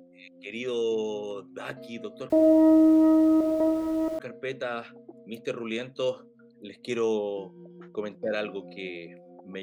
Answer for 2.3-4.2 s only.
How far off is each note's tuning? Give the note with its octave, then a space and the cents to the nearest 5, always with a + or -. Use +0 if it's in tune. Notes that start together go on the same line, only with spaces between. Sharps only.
D#4 +30
D#4 +45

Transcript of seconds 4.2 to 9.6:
Carpeta, Mr. Ruliento, les quiero comentar algo que me